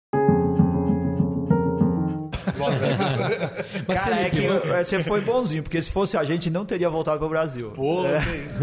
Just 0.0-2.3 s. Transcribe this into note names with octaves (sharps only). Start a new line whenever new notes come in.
C#3 G#4
F2
C#3
F2
C#3
F2
C#3
F2
C#3
F2 A#4
C#3
F2
D#3